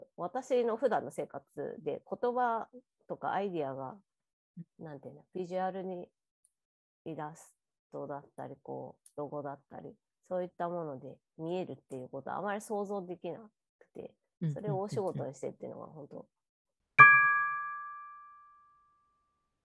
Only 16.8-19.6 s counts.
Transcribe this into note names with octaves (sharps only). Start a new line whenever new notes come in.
D6 G#6 D7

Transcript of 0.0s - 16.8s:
私の普段の生活で言葉とかアイディアがなんていうのビジュアルにイラストだったりこうロゴだったりそういったもので見えるっていうことはあまり想像できなくてそれをお仕事にしてっていうのは本当